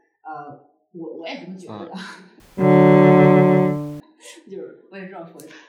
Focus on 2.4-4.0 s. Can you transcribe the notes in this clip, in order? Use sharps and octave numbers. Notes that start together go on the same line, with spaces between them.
D3 F#3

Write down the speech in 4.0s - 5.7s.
就是我也这种说，